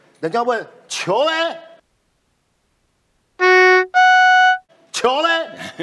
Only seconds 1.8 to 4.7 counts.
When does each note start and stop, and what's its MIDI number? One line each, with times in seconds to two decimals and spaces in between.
3.42 3.77 66
3.96 4.50 78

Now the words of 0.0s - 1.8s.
人家问球嘞，